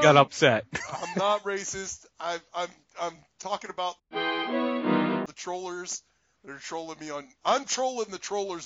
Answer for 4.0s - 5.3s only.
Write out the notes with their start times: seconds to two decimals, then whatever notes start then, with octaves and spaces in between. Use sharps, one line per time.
4.13 E3 G#4 G5 C6
4.49 B3 E4 C#5
4.84 D#3 E3 G3 B3 D#4 F4